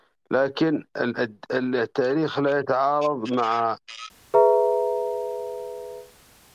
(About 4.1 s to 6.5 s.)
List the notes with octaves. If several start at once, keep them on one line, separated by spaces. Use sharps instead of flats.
G#4 B4 E5 A#5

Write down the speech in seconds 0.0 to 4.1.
لكن ال- ال- التاريخ لا يتعارض مع